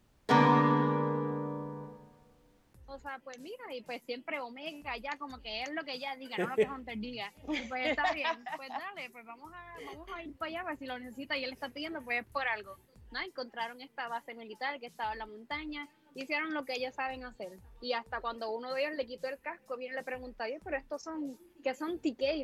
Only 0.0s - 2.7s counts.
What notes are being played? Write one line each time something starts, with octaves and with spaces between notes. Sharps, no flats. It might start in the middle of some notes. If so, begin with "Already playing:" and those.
D3 G#3 A#3 B3 D4 A#4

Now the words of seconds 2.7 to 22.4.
O sea, pues mira, y pues siempre Omega ya como que es lo que ella diga, no lo que Hunter diga. Y pues está bien, pues dale, pues vamos a, vamos a ir para allá, pues si lo necesita y él está pidiendo, pues es por algo. ¿no? Encontraron esta base militar que estaba en la montaña, hicieron lo que ellos saben hacer. Y hasta cuando uno de ellos le quitó el casco, viene y le pregunta, oye, pero estos son, ¿qué son TK?